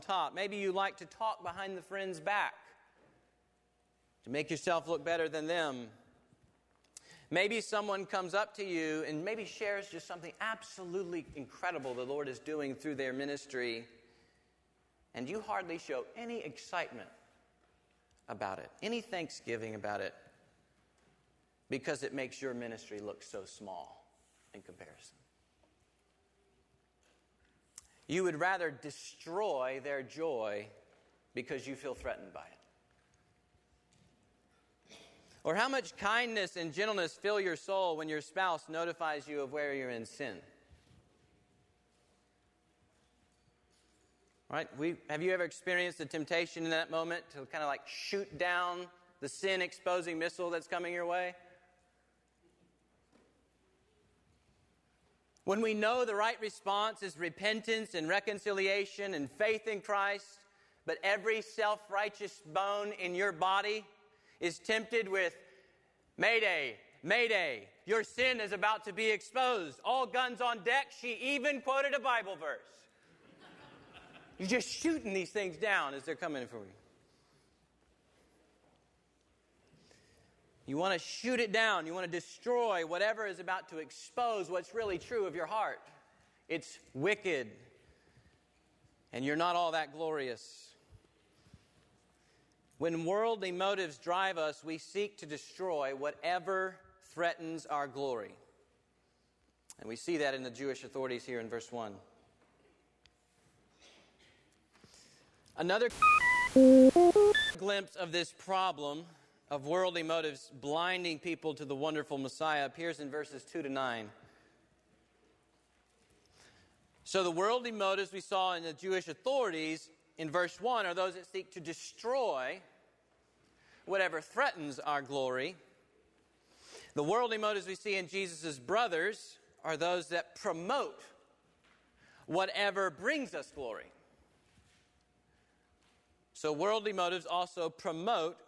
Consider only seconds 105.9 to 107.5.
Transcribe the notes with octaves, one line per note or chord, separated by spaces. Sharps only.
D#6
B5
C4
F4
G#4
A6